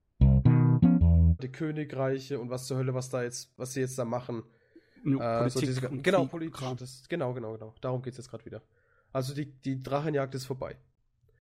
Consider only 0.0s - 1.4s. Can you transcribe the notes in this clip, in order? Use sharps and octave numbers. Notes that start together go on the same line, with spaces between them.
C2
B2 D#3
F3 B3 C#4
E2